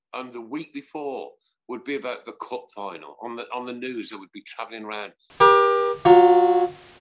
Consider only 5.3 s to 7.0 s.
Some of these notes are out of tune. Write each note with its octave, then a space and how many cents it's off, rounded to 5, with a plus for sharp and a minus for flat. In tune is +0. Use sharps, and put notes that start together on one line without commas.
G4 +20 A#4 +45
F#3 +0 F4 +25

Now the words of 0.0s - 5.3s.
And the week before would be about the cup final. On the on the news, they would be travelling around